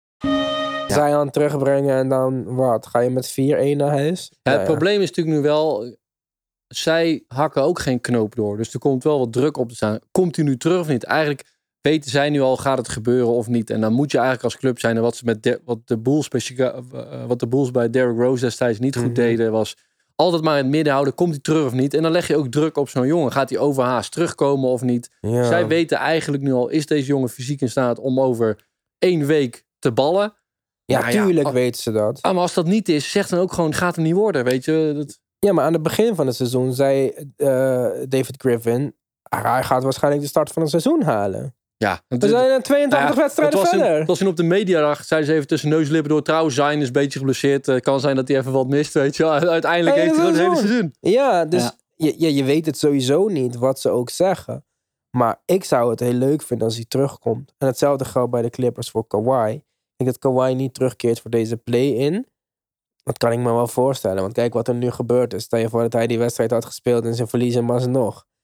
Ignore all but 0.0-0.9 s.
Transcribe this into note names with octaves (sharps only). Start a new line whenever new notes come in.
C#4 D#5